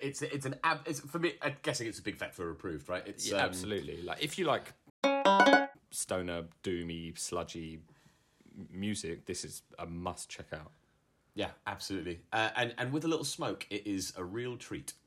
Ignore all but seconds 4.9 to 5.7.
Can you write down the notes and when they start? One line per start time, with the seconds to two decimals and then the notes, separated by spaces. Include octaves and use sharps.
5.04 C#4
5.25 G3
5.40 F#5
5.46 C#4
5.53 F#5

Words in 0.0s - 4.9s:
It's it's an ab. It's for me. I'm guessing it's a big factor approved, right? It's Yeah, um, absolutely. Like if you like